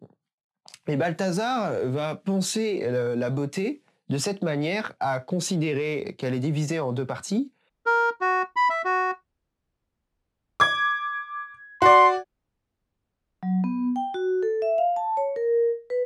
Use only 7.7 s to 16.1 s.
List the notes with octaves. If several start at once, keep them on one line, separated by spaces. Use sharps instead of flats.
A#4
F#4
B5
E5
F#4
D6 G#6
F#4 D5 C6
F#3
B3
G5
F#4
A4
E5
F5
A5
C#5
A#4
B4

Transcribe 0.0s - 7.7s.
et Balthazar va penser la beauté de cette manière à considérer qu'elle est divisée en deux parties,